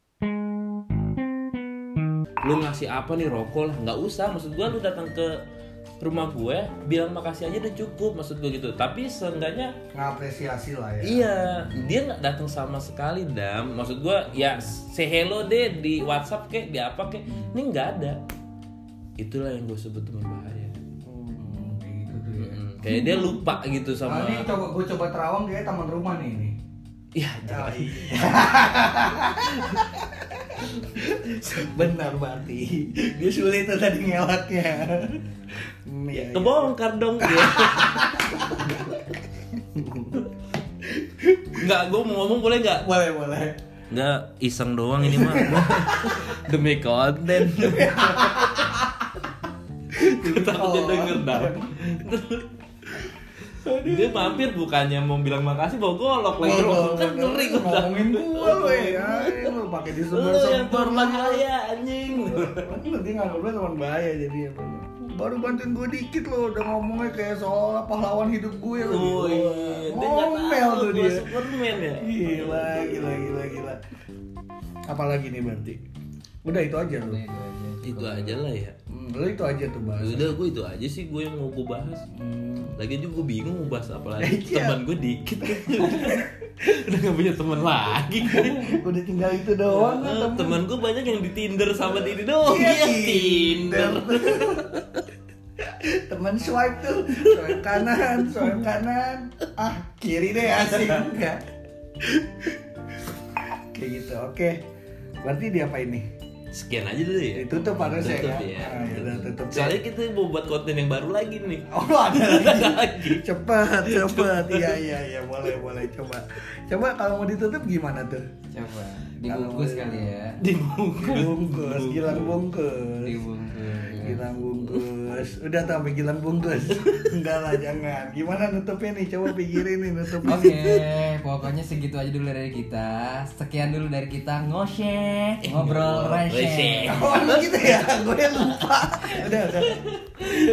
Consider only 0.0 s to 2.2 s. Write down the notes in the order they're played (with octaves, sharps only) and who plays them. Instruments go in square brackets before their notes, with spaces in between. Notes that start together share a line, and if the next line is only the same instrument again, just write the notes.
[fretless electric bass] G#3
G#1
C4
B3
D#3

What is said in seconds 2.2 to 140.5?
lu ngasih apa nih rokok lah nggak usah maksud gua lu datang ke rumah gue bilang makasih aja udah cukup maksud gue gitu tapi seenggaknya Ngapresiasi lah ya. Iya, dia nggak datang sama sekali dam. Maksud gua ya say hello deh di WhatsApp kek, di apa kek. Ini nggak ada. Itulah yang gue sebut teman bahaya. Hmm, gitu ya. Mm, Kayak dia lupa gitu Nah, sama. ini coba gue coba terawang dia taman rumah nih ini. Iya, Oh, iya. Benar berarti. Dia sulit tuh tadi ngelaknya. Hmm, iya, iya. kebongkar dong dia. Nggak, gue mau ngomong boleh nggak? Boleh boleh. Nggak, iseng doang ini mah. Demi konten. Takut dia denger dah. Dia mampir bukannya mau bilang makasih bawa golok lagi Oh, kan ngeri gua. ngomongin gua lu ya. Lu pakai Lu disebar yang teman bahaya anjing. Nanti nggak gue teman bahaya jadi ya. Baru bantuin gue dikit loh, udah ngomongnya kayak soal pahlawan hidup gue loh. Oh iya, dia Ngomel tuh dia. Superman ya. Gila, gila, gila, gila. Apalagi nih berarti? Udah itu aja lu. Itu aja. Itu aja lah ya. Hmm, lu itu aja tuh bahas. Udah gue itu aja sih gue yang mau gue bahas. Hmm. Lagi juga gue bingung mau bahas apa lagi. Iya. Teman gue dikit kan. Udah gak punya teman lagi. Udah tinggal itu doang Eh, temen. teman gue banyak yang di Tinder sama di ini doang. Iya, Iya, Tinder. Temen swipe tuh, swipe kanan, swipe kanan. Ah, kiri deh asik enggak. Kayak gitu. Oke. Berarti diapain nih? Sekian aja dulu ya. Ditutup harusnya Tutup ya. ya. Ah, ya udah tutup. Soalnya kita mau buat konten yang baru lagi nih. Oh ada lagi. Cepat, cepat. Iya, iya, iya. Boleh, boleh. Coba. Coba kalau mau ditutup gimana tuh? Coba dibungkus kali ya. Bungkus, gilang bungkus. Dibungkus. Gilang bungkus. Udah sampai gilang bungkus. Enggak lah, jangan. Gimana nutupnya nih? Coba pikirin nih nutupnya. Oke, pokoknya segitu aja dulu dari kita. Sekian dulu dari kita ngoseh, ngobrol Receh. receh. Oh gitu ya, gue lupa. Udah, udah.